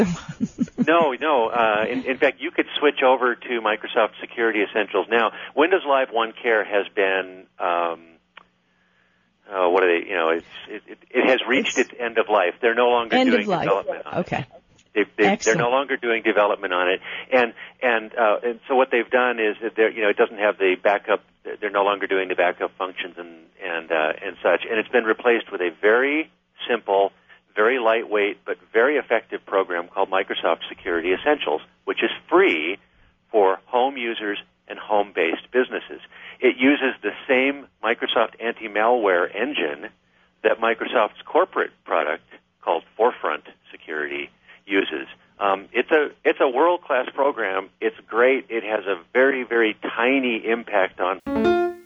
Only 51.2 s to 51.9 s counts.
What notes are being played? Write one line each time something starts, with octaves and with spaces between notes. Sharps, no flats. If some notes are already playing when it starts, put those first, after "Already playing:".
C#4
A3
F4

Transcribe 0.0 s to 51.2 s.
one. no, no. Uh, in, in fact, you could switch over to Microsoft Security Essentials now. Windows Live One Care has been. Um, uh, what are they? You know, it's it, it, it has reached It's- its end of life. They're no longer End doing of life. development on it. Okay. They, they, they're no longer doing development on it, and and uh, and so what they've done is that they're you know it doesn't have the backup. They're no longer doing the backup functions and and uh, and such, and it's been replaced with a very simple, very lightweight but very effective program called Microsoft Security Essentials, which is free for home users and home-based businesses. It uses the same Microsoft anti-malware engine that Microsoft's corporate product called Forefront Security uses. Um, it's a it's a world class program. It's great. It has a very very tiny impact on